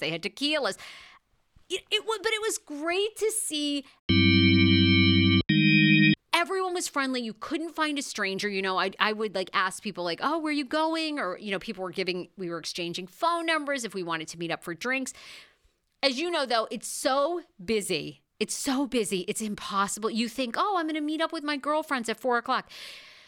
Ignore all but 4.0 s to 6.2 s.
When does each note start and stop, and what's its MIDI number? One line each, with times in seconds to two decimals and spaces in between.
4.09 5.41 43
4.09 5.41 54
4.09 5.41 55
4.09 5.41 60
4.09 5.41 64
5.49 6.13 51
5.49 6.13 55
5.49 6.13 56
5.49 6.13 63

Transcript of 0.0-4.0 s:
They had tequilas. It, it but it was great to see